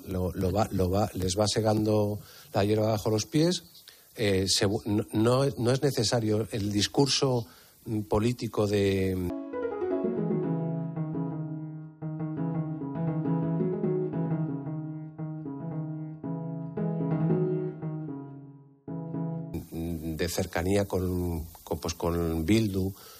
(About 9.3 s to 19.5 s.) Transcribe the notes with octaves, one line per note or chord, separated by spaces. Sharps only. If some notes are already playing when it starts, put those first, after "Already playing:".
Already playing: C#4 E4
B4
A#4
G#4
F#4
C#4 E4
F#3 A#3
E3 G#3
D#3 F#3
C#3 E3
D#3
C#3 E3
D#3
D#3
D#3
C#3 E3
D#3
C#3
E3
D#3
C#3 E3
C#3 E3
F#3
G#3
D#3 F#3
C#3 E3
E3
D#3
C#3
D#3
D#3
C#3
E3
D#3
C#3 E3
E3 G#3
C#3
D#3
E3
D#3 F#3
D#3
C#3
C#3 E3
C#3 E3